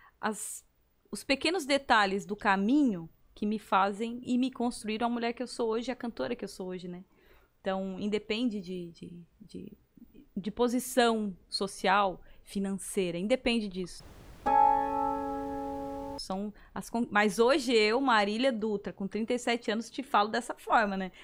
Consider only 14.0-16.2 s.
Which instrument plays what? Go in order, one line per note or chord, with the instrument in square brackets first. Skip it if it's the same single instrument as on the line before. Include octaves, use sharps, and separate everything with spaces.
[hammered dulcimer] C#4 A4 G#5 A5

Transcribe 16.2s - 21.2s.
São as, con- mas hoje eu, Marília Dutra, com 37 anos, te falo dessa forma, né?